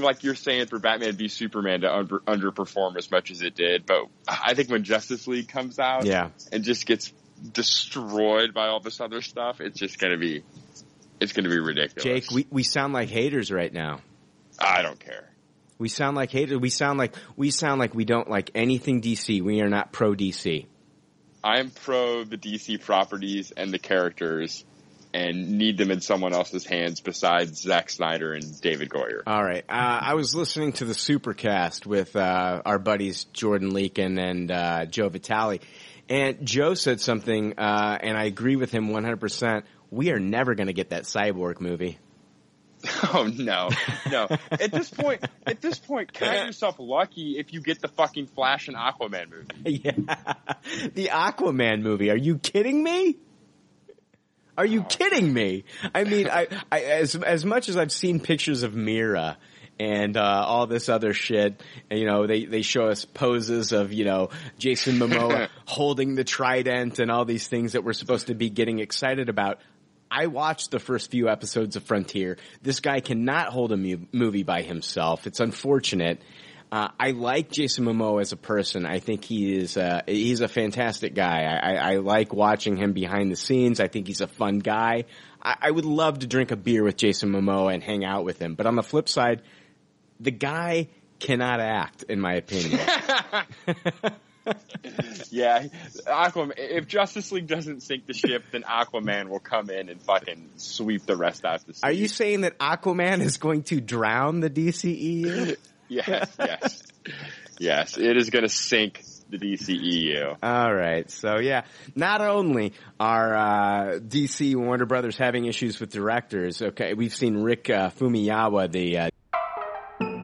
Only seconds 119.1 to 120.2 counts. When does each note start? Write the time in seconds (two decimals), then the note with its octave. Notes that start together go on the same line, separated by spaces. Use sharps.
119.33 E5 F5 B5 C6 D6 E6
119.57 G#4 D#5
119.74 G5
120.00 A#2 F#3 A4 D#7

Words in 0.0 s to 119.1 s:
like you're saying, for Batman v Superman to under, underperform as much as it did, but I think when Justice League comes out, Yeah. and just gets destroyed by all this other stuff, it's just gonna be, it's gonna be ridiculous. Jake, we, we sound like haters right now. I don't care. We sound like haters. We sound like we sound like we don't like anything DC. We are not pro DC. I'm pro the DC properties and the characters, and need them in someone else's hands besides Zack Snyder and David Goyer. All right. Uh, I was listening to the Supercast with uh, our buddies Jordan Leakin and uh, Joe Vitale, and Joe said something, uh, and I agree with him 100%. We are never going to get that Cyborg movie. Oh no, no! At this point, at this point, count yourself lucky if you get the fucking Flash and Aquaman movie. yeah. The Aquaman movie. Are you kidding me? Are you kidding me? I mean, I, I as as much as I've seen pictures of Mera and uh, all this other shit, and, you know, they they show us poses of you know Jason Momoa holding the trident and all these things that we're supposed to be getting excited about. I watched the first few episodes of Frontier. This guy cannot hold a mu- movie by himself. It's unfortunate. Uh, I like Jason Momoa as a person. I think he is uh, he's a fantastic guy. I, I, like watching him behind the scenes. I think he's a fun guy. I, I would love to drink a beer with Jason Momoa and hang out with him. But on the flip side, the guy cannot act, in my opinion. Yeah, Aquaman. If Justice League doesn't sink the ship, then Aquaman will come in and fucking sweep the rest out the sea. Are you saying that Aquaman is going to drown the DCEU? Yes, yes, yes. It is going to sink the DCEU. All right. So yeah, not only are uh, DC Warner Brothers having issues with directors. Okay, we've seen Rick uh, Famuyiwa, the uh,